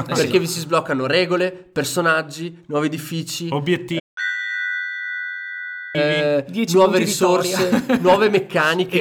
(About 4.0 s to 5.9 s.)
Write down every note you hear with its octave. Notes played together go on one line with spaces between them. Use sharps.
F#6 G6 A#6 B6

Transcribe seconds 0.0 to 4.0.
perché Eh sì. vi si sbloccano regole, personaggi, nuovi edifici, Obiettivi.